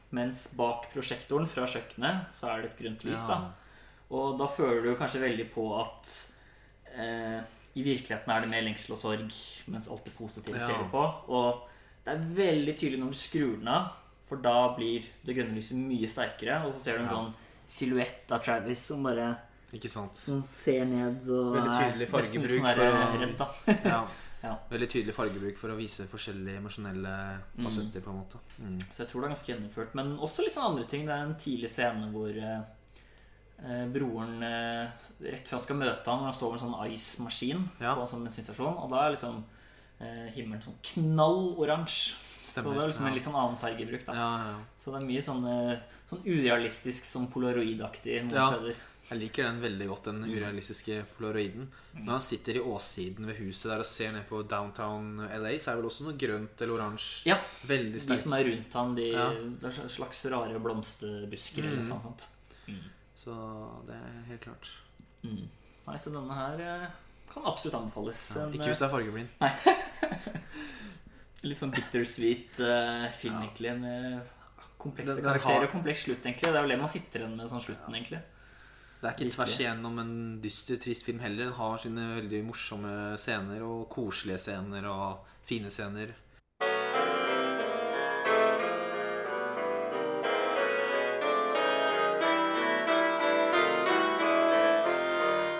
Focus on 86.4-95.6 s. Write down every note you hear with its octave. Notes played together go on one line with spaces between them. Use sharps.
B2 F#3 A3 B3 C#4
F#2 D3 F3 A#3 C4
C3 E3 G3
A2 E3 G#3 A#3
C#3 F3 G#3
C3 E3 G#3 A3
A2 F3 G#3 A#3
A#2 F3 G#3
B2 G3 A3 B3
G2 E3 G3
C3 D#3 G3
G#2 E3 G#3 A#3 C4
A#2 F#3 A3 B3 C#4
B2 G#3
G#2 F3 A3 C4 D4
C#3 E3 A3 C#4 D#4
F#2 D#3 G#3
G2 E3 G3 D4 E4
B2 F#3 A3
A#2 G3 D4 E4
A2 E3 G3 D4 E4
C3 D#3 F#3 A3 D#4 F4
A2 E3 G3 E4 F#4
B2 G#3 D4 E4
G#2 E3 A3
C3 F3 A3 D#4 F4
G2 D#3 G3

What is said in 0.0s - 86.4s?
Mens bak prosjektoren fra kjøkkenet så er det et grønt lys. Ja. da Og da føler du kanskje veldig på at eh, i virkeligheten er det mer lengsel og sorg, mens alt det positive Ja. ser du på. Og det er veldig tydelig når du skrur den av, for da blir det grønne lyset mye sterkere. Og så ser du en Ja. sånn silhuett av Travis som bare Ikke sant? som ser ned og Veldig tydelig er nesten fargebruk sånn redd, da. Ja. Ja. Veldig tydelig fargebruk for å vise forskjellige emosjonelle Mm. på en måte. Mm. Så jeg tror det er ganske gjennomført. Men også litt sånn andre ting. Det er en tidlig scene hvor eh, eh, broren eh, Rett før han skal møte ham, når han står med en sånn ice-maskin Ja. på en sånn bensinstasjon, og da er liksom eh, himmelen sånn knalloransje. Så det er liksom en litt sånn annen fargebruk. da Ja, ja. Så det er mye sånn, eh, sånn urealistisk, sånn polaroidaktig noen steder. Jeg liker den veldig godt, den Mm. urealistiske polaroiden. Når han sitter i åssiden ved huset der og ser ned på downtown LA, så er det vel også noe grønt eller oransje. Ja, Veldig De som er rundt ham, de, Ja. slags rare blomsterbusker eller Mm. noe sånt. Så det er helt klart. Mm. Nei, så denne her eh, kan absolutt anbefales. Ja, ikke hvis du er fargeblind. Litt sånn bittersweet uh, film, egentlig, med komplekse karakterer og kompleks slutt, egentlig. Det er jo det man sitter igjen med sånn slutten, egentlig. Det er ikke Virkelig. tvers igjennom en dyster, trist film heller. Den har sine veldig morsomme scener og koselige scener og fine scener.